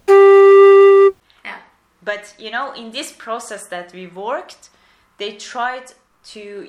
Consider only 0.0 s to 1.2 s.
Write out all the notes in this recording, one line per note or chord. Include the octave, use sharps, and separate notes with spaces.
G4